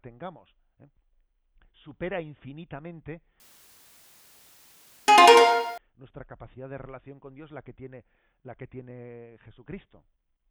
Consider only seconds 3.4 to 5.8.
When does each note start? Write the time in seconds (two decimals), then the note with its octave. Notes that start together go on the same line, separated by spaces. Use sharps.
5.08 G#4
5.18 F4
5.27 A#4
5.37 F5